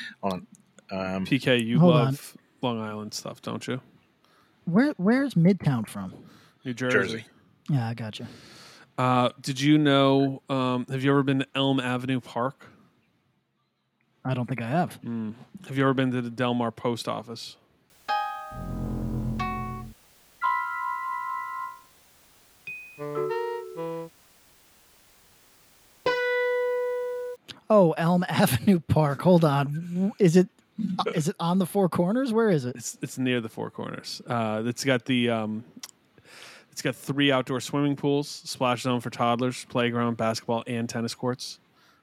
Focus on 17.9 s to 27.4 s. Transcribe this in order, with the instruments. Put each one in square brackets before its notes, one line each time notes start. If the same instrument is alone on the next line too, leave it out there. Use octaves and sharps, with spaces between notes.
[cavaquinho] D#5 G5 G#5
[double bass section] F1 B2
[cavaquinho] F#4
[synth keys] B5 C6 E6 F6 B6
[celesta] D#7
[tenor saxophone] D3
[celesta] F#4 A4 E6
[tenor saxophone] A#4
E3
[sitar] B4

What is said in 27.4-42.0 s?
Oh, Elm Avenue Park. Hold on. Is it is it on the Four Corners? Where is it? It's it's near the Four Corners. Uh, it's got the um, it's got three outdoor swimming pools, splash zone for toddlers, playground, basketball, and tennis courts.